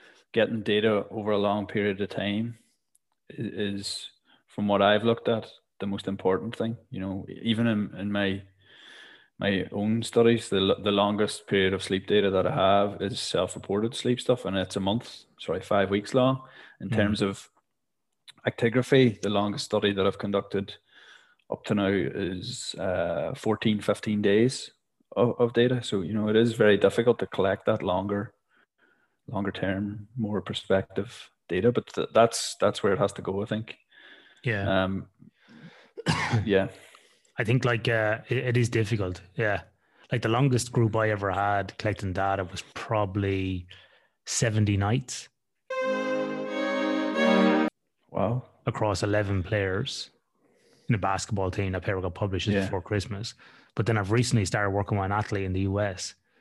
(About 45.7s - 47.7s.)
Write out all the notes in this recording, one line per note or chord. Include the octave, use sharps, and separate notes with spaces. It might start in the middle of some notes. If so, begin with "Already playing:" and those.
Already playing: C5
D#3 G#3 C4
G#3 C4 D#4 C#5
G3 A#3 D#4 C#5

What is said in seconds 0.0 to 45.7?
getting data over a long period of time is, from what I've looked at, the most important thing. You know, even in, in my my own studies, the the longest period of sleep data that I have is self-reported sleep stuff, and it's a month, sorry, five weeks long. In mm. terms of actigraphy, the longest study that I've conducted up to now is uh, 14, 15 days of, of data. So you know, it is very difficult to collect that longer, longer term, more perspective data. But th- that's that's where it has to go, I think. Yeah. Um, yeah. I think like uh, it, it is difficult. Yeah, like the longest group I ever had collecting data was probably seventy nights.